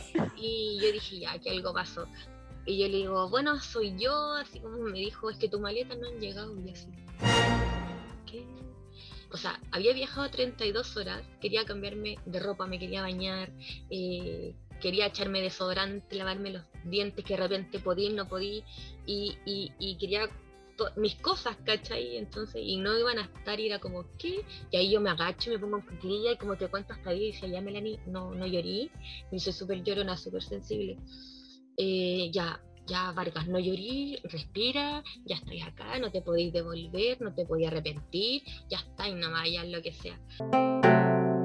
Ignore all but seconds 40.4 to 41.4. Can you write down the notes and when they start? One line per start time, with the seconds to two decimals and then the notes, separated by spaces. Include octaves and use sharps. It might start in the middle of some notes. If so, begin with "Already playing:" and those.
Already playing: C3 A3
40.53 C4
40.83 C3 F#3 A3 C4